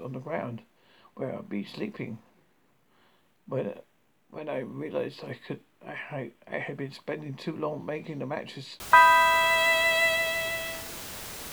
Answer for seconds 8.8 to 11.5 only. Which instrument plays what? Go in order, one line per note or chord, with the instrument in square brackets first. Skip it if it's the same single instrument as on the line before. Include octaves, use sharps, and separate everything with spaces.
[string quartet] E5 [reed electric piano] B5 D#6 G6